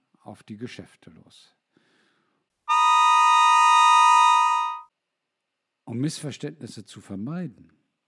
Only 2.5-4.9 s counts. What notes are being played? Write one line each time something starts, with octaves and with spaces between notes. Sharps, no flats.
A#5 B5 D#6